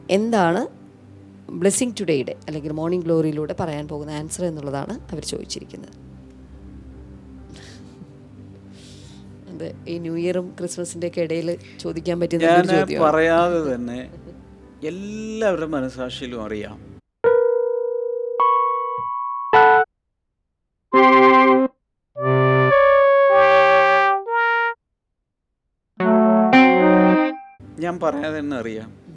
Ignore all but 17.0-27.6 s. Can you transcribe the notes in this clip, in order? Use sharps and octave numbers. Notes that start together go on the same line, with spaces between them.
A#4 B4
B5 C#6
A4 F#5 A5 B5 F#6
C4 G4 C6
C3 D5
C#5
G4
A#4
F#3 A3
C4
D#4